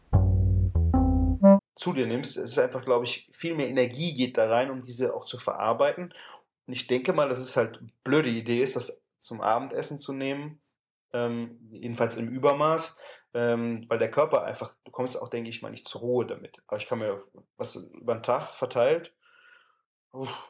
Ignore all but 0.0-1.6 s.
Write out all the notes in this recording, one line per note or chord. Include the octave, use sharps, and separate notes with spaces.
A1 F#2
E2
G1 E2 C4
G3